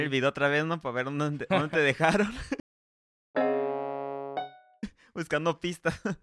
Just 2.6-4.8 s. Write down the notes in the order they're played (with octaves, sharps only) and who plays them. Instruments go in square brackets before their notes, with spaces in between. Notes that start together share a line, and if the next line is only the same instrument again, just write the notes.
[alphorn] C#3 [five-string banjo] C4 G#4 [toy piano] D#5 F#5
[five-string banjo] F#5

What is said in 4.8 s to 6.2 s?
Buscando pistas.